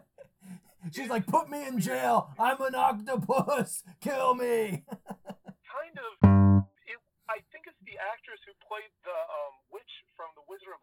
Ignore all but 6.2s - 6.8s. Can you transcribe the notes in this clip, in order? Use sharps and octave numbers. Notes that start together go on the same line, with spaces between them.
G2